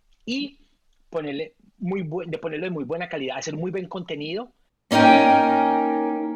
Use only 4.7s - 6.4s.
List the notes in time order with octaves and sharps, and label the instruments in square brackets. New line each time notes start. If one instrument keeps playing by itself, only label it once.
[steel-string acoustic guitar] A#3 C#4 D#4 A#4 G5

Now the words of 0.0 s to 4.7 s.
y ponerle muy de ponerlo de muy buena calidad, hacer muy buen contenido